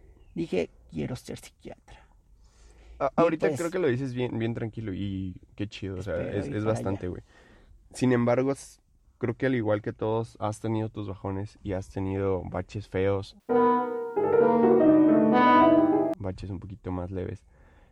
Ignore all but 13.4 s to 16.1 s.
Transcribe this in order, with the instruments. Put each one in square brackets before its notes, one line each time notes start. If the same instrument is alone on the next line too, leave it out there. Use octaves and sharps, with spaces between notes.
[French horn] B3 [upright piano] A#4
[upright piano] G#4
A4
A#4
[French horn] A#3 [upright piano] B4
[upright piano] F#4
D#4
D4
A3
[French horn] B3 [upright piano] D4
[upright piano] D#4
E4
D#4
G4
G#4